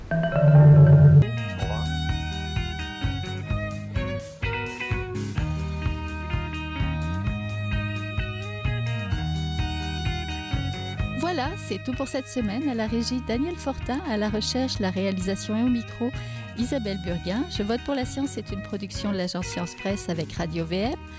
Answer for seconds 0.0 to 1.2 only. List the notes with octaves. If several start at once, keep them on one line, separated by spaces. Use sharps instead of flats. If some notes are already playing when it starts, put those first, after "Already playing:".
E3
E3
C#3
D3
D3
E2
F#2
C#3
E3
D3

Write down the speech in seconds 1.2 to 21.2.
Au revoir. Voilà, c'est tout pour cette semaine. À la régie, Daniel Fortin, à la recherche, la réalisation et au micro, Isabelle Burguin. Je vote pour la science c'est une production de l'agence Science Presse avec Radio VM.